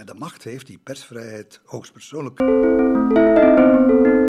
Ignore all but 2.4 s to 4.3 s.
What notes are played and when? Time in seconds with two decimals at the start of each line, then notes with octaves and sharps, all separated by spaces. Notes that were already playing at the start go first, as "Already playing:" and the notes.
Already playing: C4 C5
2.48 A4
2.63 E4
2.79 C4
2.95 A3
3.11 A4
3.16 E4 E5
3.27 E4
3.36 D#4 D#5
3.42 C4
3.57 B3 C4 C5
3.74 B3
3.89 A4
4.05 D#4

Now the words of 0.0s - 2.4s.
de macht heeft, die persvrijheid hoogstpersoonlijk